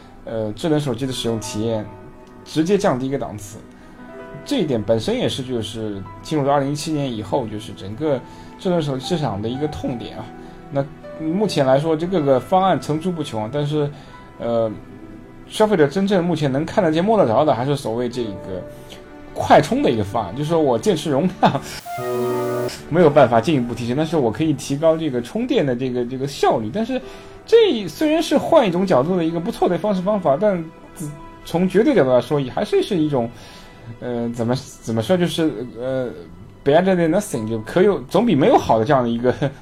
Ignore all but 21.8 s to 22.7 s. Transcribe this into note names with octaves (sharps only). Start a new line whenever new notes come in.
F5
B2 D#5
A#3 D#5
D4
B2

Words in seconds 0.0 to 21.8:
呃智能手机的使用体验直接降低一个档次。这一点本身也是就是进入到二零一七年以后，就是整个智能手机市场的一个痛点啊。那目前来说，这各个方案层出不穷，但是呃。消费者真正目前能看得见摸得着的，还是所谓这个快充的一个方案，就是说我电池容量